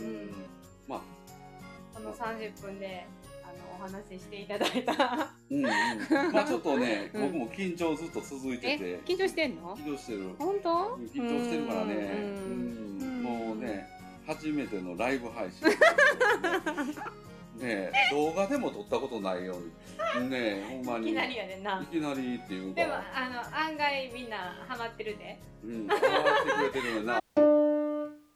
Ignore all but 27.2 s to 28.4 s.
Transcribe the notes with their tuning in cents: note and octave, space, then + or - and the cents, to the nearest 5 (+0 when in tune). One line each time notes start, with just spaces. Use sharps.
D4 +25